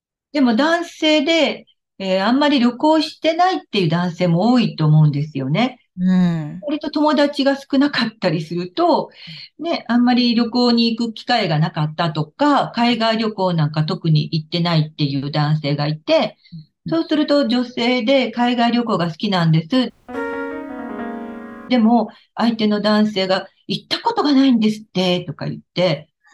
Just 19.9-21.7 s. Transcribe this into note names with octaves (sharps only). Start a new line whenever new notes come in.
B3
C#4 A#4
C#4
D#4
B3
A#3
G#3
A#3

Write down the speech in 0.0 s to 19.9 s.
でも男性で、えーあんまり旅行してないっていう男性も多いと思うんですよね。うん。割と友達が少なかったりすると、ね、あんまり旅行に行く機会がなかったとか、海外旅行なんか特に行ってないっていう男性がいて、そうすると女性で海外旅行が好きなんです。